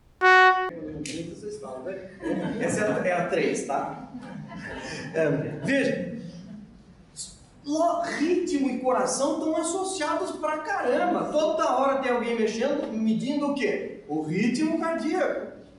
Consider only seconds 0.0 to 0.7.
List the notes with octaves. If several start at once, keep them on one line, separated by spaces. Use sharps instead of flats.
F#4